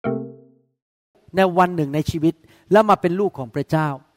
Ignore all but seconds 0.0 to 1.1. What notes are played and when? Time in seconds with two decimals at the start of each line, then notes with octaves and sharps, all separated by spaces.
0.04 C3 A3 A#3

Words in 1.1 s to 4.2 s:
ในวันหนึ่งในชีวิตแล้วมาเป็นลูกของพระเจ้า